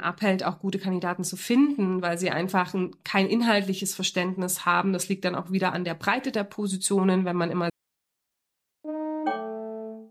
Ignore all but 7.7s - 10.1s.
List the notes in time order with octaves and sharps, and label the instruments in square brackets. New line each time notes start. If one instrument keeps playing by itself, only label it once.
[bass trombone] D#4
[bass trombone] A3 [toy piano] C#5 G5 D6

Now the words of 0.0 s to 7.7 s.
abhält, auch gute Kandidaten zu finden, weil sie einfach ein, kein inhaltliches Verständnis haben. Das liegt dann auch wieder an der Breite der Positionen, wenn man immer